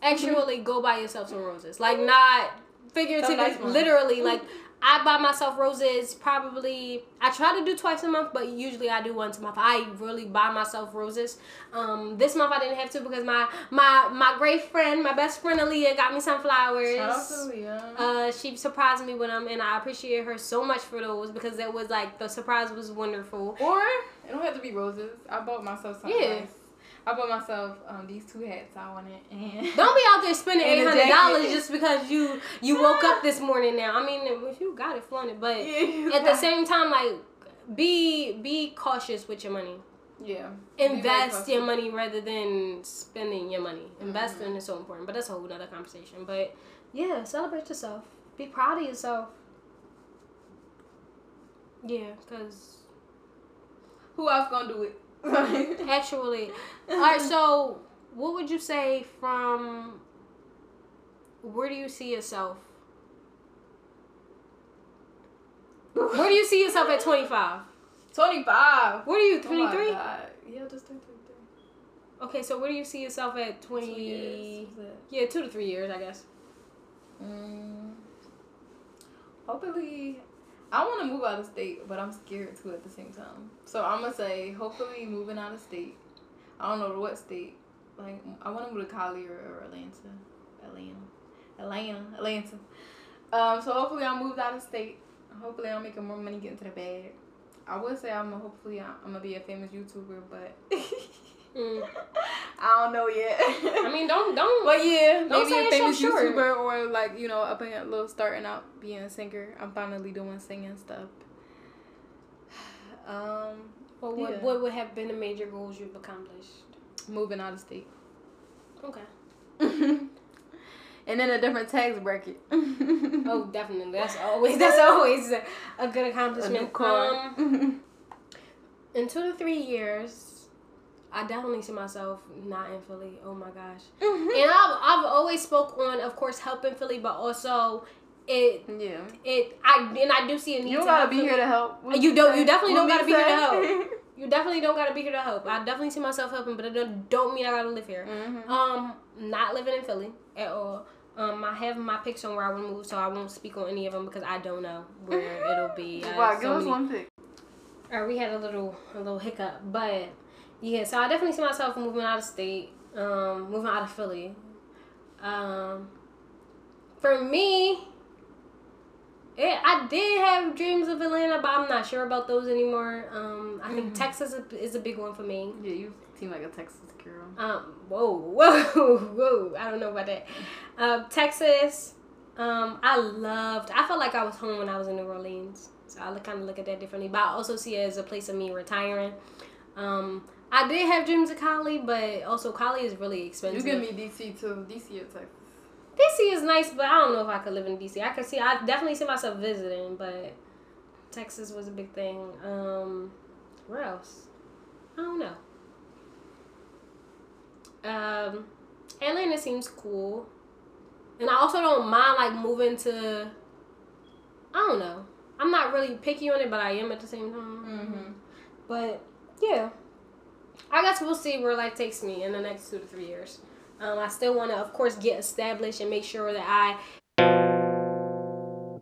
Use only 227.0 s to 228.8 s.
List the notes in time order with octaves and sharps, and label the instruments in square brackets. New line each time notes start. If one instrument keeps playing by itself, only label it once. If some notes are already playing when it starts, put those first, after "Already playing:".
[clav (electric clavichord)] B2 F3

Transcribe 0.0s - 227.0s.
actually go buy yourself some roses. Like not figuratively, literally. Like I buy myself roses probably. I try to do twice a month, but usually I do once a month. I really buy myself roses. Um, this month I didn't have to because my my my great friend, my best friend Aaliyah, got me some flowers. Shout out. Uh, she surprised me with them, and I appreciate her so much for those because it was like the surprise was wonderful. or it don't have to be roses. I bought myself something Yeah. nice. I bought myself um, these two hats I wanted and Don't be out there spending eight hundred dollars just because you you woke up this morning. Now, I mean, if you got it, flaunt it. But Yeah. at the same time, like be be cautious with your money. yeah. Invest your money rather than spending your money. Investing is so important, but that's a whole nother conversation. But yeah, celebrate yourself. Be proud of yourself. Yeah, because Who else gonna do it? Actually, all right. So, what would you say from? Where do you see yourself? Where do you see yourself at twenty five? 25. What are you, Oh 23? God. Yeah, just 23. okay, so where do you see yourself at 20? Two years. Yeah, two to three years, I guess. Mm, hopefully, I want to move out of state, but I'm scared too at the same time. So I'm gonna say, hopefully, moving out of state. I don't know what state. Like I want to move to Cali or, Atlanta, Atlanta, Atlanta, Atlanta. Um, so hopefully, I moved out of state. Hopefully, I'm making more money, getting to the bag. I would say I'm a, hopefully I'm gonna be a famous YouTuber, but Mm. I don't know yet. I mean, don't don't. But yeah, Don't maybe say a it's so famous short. YouTuber or like you know up in a little starting out being a singer. I'm finally doing singing stuff. Um, Well, what Yeah. what would have been the major goals you've accomplished? moving out of state, Okay. and then a different tax bracket. Oh, definitely. That's always that's always a, a good a accomplishment. new car. Um, in two to three years, I definitely see myself not in Philly. Oh my gosh. Mm-hmm. And I've, I've always spoke on, of course, helping Philly, but also it yeah, it I and I do see a need. you gotta be Philly. here to help. What You don't- you definitely What don't gotta be here to help. You definitely don't gotta be here to help. I definitely see myself helping, but it don't, don't mean I gotta live here. Mhm. Um, not living in Philly at all. Um, I have my picks on where I want to move, so I won't speak on any of them because I don't know where it'll be. I Wow, so give us many- one pick. or we had a little a little hiccup, but yeah. So I definitely see myself moving out of state, um, moving out of Philly. Um, for me, it, I did have dreams of Atlanta, but I'm not sure about those anymore. Um, I think Mhm. Texas is a, is a big one for me. Yeah, you seem like a Texas girl. Um, whoa, whoa, whoa! I don't know about that. Um, Texas. Um, I loved. I felt like I was home when I was in New Orleans, so I kind of look at that differently. But I also see it as a place of me retiring. Um, I did have dreams of Cali, but also Cali is really expensive. You give me DC too. DC or Texas. DC is nice, but I don't know if I could live in DC. I could see, I definitely see myself visiting, but Texas was a big thing. Um, where else? I don't know. Um, Atlanta seems cool, and I also don't mind like moving to. I don't know. I'm not really picky on it, but I am at the same time. Mm-hmm. But yeah, I guess we'll see where life takes me in the next two to three years. Um, I still want to, of course, get established and make sure that I